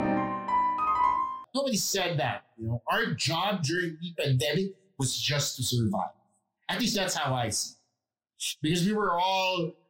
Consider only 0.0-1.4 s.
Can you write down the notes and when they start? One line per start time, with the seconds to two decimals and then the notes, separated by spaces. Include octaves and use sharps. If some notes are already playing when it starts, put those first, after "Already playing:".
Already playing: B2 G3 C4 D#4
0.17 C6
0.48 B5
0.78 D#6
0.87 C6
0.95 B5
1.04 C6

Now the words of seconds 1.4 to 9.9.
Nobody said that. You know, our job during the pandemic was just to survive. At least that's how I see. It. Because we were all